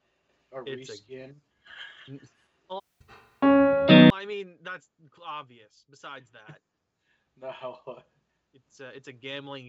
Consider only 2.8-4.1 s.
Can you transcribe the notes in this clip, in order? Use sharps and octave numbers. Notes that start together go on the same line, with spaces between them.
C#4
D#3 F#3 B3 D#4